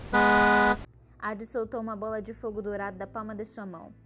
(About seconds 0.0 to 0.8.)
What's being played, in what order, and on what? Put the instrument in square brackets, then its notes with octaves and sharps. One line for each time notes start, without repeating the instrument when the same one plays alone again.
[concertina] G#3 B3 B4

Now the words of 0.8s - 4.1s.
Hades soltou uma bola de fogo dourado da palma de sua mão.